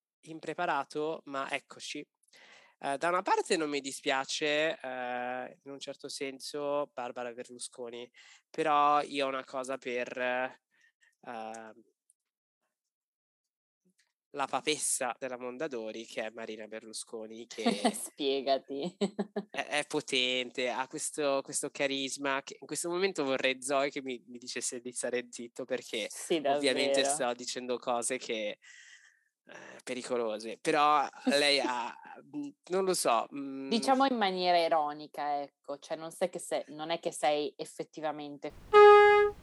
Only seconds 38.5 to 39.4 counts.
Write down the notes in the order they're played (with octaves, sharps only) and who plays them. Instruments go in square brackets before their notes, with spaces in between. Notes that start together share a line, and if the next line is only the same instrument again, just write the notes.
[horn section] G#4